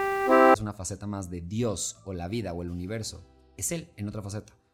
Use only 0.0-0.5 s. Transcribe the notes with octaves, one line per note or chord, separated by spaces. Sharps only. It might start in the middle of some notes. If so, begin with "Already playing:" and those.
Already playing: G4
C4 E4 G4